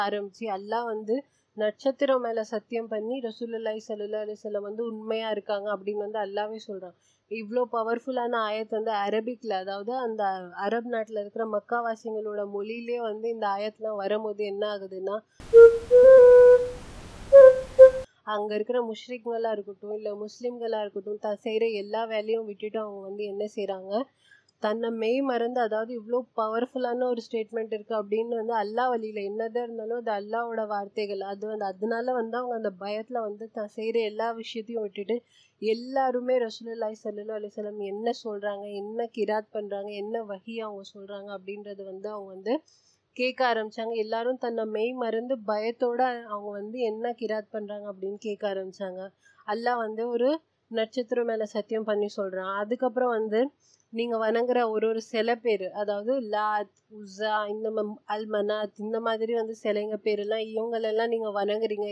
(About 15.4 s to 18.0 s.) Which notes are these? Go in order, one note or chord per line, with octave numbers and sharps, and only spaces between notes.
A#4
B4
C5
B4
C#5
C5
C5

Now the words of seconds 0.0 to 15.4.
ஆரம்பித்து அல்லாஹ் வந்து நட்சத்திரம் மேலே சத்தியம் பண்ணி ரசூலுல்லாஹி சல்லா அலிஸ்லாம் வந்து உண்மையாக இருக்காங்க அப்படின்னு வந்து அல்லாவே சொல்கிறான் இவ்வளோ பவர்ஃபுல்லான ஆயத் வந்து அரபிக்கில் அதாவது அந்த அரப் நாட்டில் இருக்கிற மக்காவாசிங்களோட மொழியிலே வந்து இந்த ஆயத்லாம் வரும்போது என்ன ஆகுதுன்னா